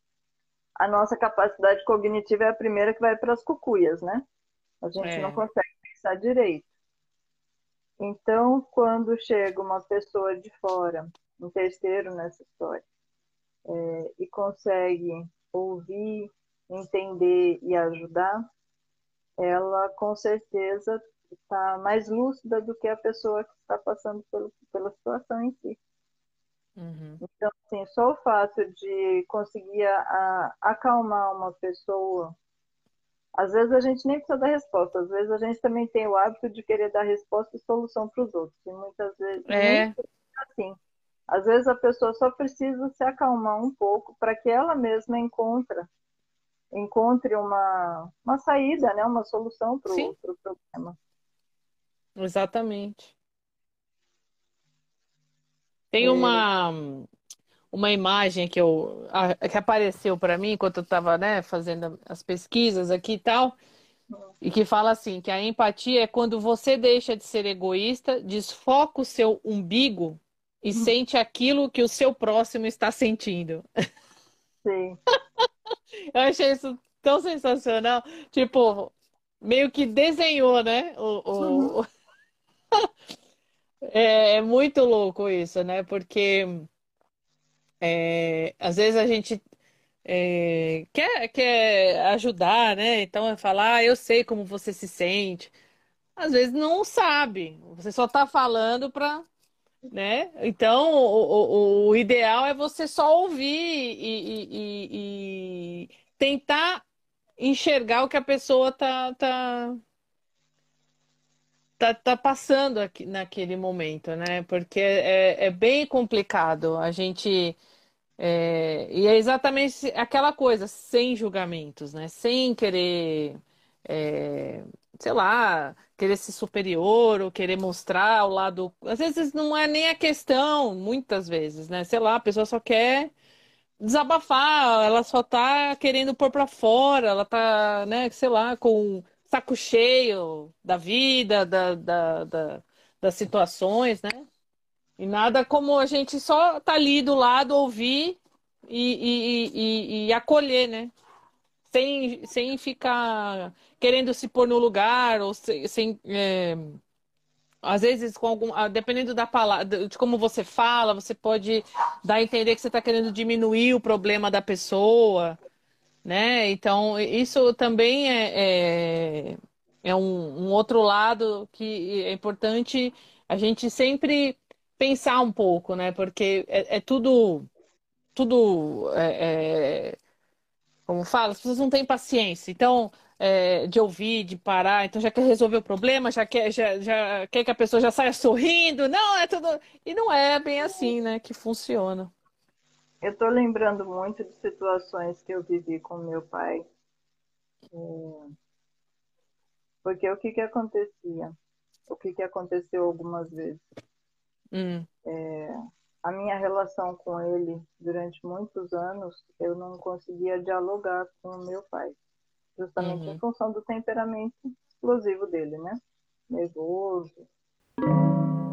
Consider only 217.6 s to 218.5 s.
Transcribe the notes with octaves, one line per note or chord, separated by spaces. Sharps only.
D#3 F#3 C4 D#4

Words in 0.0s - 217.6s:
A nossa capacidade cognitiva é a primeira que vai para as cucuias, né? A gente é. não consegue pensar direito. Então, quando chega uma pessoa de fora, um terceiro nessa história, é, e consegue ouvir, entender e ajudar, ela com certeza está mais lúcida do que a pessoa que está passando pelo, pela situação em si. Uhum. Então, assim, só o fato de conseguir a, acalmar uma pessoa às vezes a gente nem precisa dar resposta, às vezes a gente também tem o hábito de querer dar resposta e solução para os outros. E muitas vezes é. assim. Às vezes a pessoa só precisa se acalmar um pouco para que ela mesma encontre, encontre uma, uma saída, né? uma solução para o pro problema. Exatamente. Tem é. uma uma imagem que, eu, que apareceu para mim enquanto eu estava né, fazendo as pesquisas aqui e tal, e que fala assim, que a empatia é quando você deixa de ser egoísta, desfoca o seu umbigo e hum. sente aquilo que o seu próximo está sentindo. Sim. eu achei isso tão sensacional. Tipo, meio que desenhou, né? O, o... Uhum. é, é muito louco isso, né? Porque é, às vezes a gente é, quer, quer ajudar, né? Então é falar, ah, eu sei como você se sente. Às vezes não sabe, você só está falando para. Né? Então, o, o, o, ideal é você só ouvir e, e, e, e tentar enxergar o que a pessoa tá, tá, tá, tá passando aqui naquele momento, né? Porque é, é bem complicado. A gente é, e é exatamente aquela coisa, sem julgamentos, né? Sem querer, é, sei lá, querer ser superior ou querer mostrar o lado. Às vezes não é nem a questão, muitas vezes, né? Sei lá, a pessoa só quer desabafar, ela só tá querendo pôr pra fora, ela tá, né, sei lá, com saco cheio da vida, da, da, da das situações, né? E nada como a gente só tá ali do lado, ouvir e, e, e, e acolher, né? Sem, sem ficar querendo se pôr no lugar, ou sem. sem é... Às vezes, com algum, ah, dependendo da palavra, de como você fala, você pode dar a entender que você está querendo diminuir o problema da pessoa, né? Então, isso também é, é, é um, um outro lado que é importante a gente sempre pensar um pouco, né? Porque é, é tudo, tudo, é, é, como fala, as pessoas não têm paciência. Então, é, de ouvir, de parar, então já quer resolver o problema, já quer, já, já quer que a pessoa já saia sorrindo. Não, é tudo. E não é bem assim, né? Que funciona. Eu estou lembrando muito de situações que eu vivi com meu pai. É, porque o que que acontecia? O que que aconteceu algumas vezes? Hum. É, a minha relação com ele durante muitos anos, eu não conseguia dialogar com o meu pai, justamente uhum. em função do temperamento explosivo dele, né? Nervoso